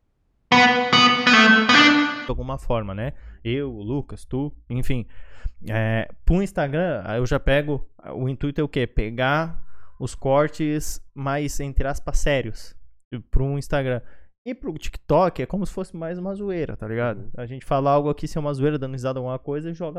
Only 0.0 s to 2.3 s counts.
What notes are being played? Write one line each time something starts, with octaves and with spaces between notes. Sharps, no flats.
B3
B3
B3
A3
B3
D4